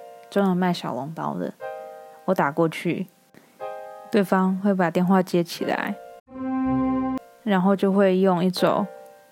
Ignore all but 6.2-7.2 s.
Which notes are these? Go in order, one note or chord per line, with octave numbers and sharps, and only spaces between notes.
C4
C2 C3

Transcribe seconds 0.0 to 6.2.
专门卖小笼包的。我打过去，对方会把电话接起来，